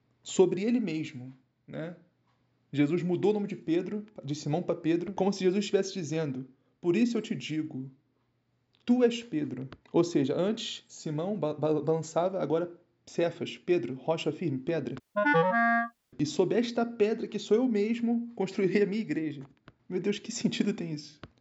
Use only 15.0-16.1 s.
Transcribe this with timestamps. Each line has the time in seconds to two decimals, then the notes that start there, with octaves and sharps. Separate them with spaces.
15.16 G#3
15.25 D4
15.34 E3
15.43 F#3
15.52 A#3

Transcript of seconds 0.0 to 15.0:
sobre ele mesmo, né? Jesus mudou o nome de Pedro, de Simão para Pedro, como se Jesus estivesse dizendo: Por isso eu te digo, tu és Pedro. Ou seja, antes Simão balançava, agora Cefas, Pedro, rocha firme, pedra.